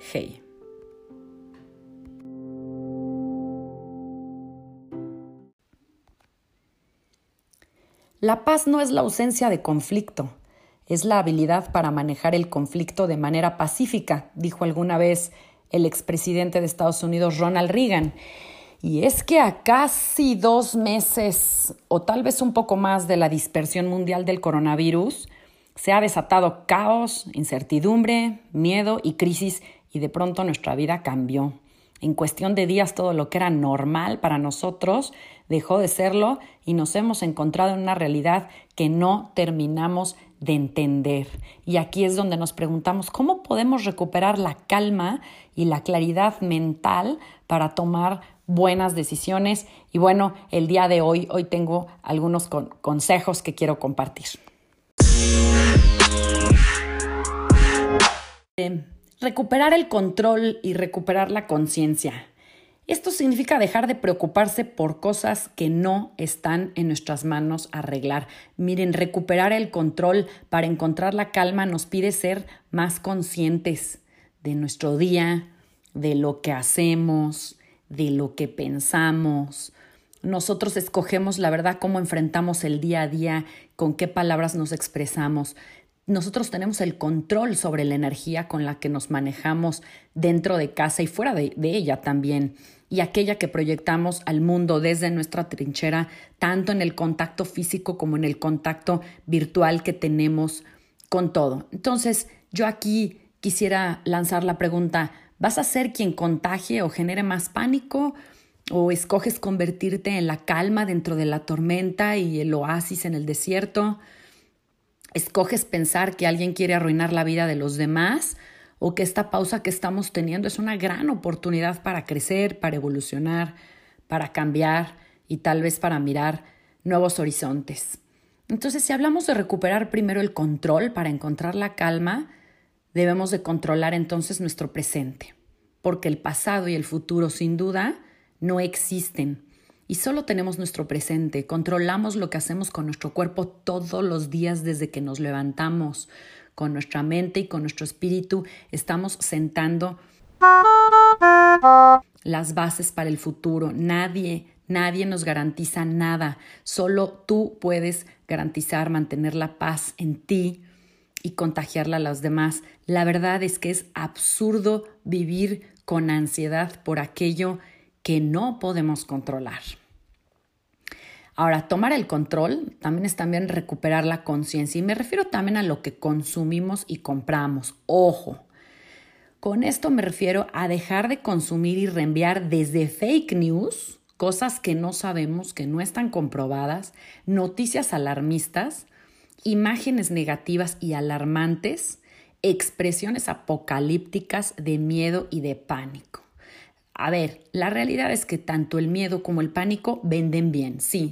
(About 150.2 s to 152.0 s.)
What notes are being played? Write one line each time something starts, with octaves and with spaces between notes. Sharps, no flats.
F#4
A4
A4
F4
C4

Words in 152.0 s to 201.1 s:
las bases para el futuro. Nadie, nadie nos garantiza nada, solo tú puedes garantizar mantener la paz en ti y contagiarla a los demás. La verdad es que es absurdo vivir con ansiedad por aquello que no podemos controlar. Ahora, tomar el control también es también recuperar la conciencia y me refiero también a lo que consumimos y compramos. Ojo, con esto me refiero a dejar de consumir y reenviar desde fake news, cosas que no sabemos, que no están comprobadas, noticias alarmistas, imágenes negativas y alarmantes, expresiones apocalípticas de miedo y de pánico. A ver, la realidad es que tanto el miedo como el pánico venden bien, sí,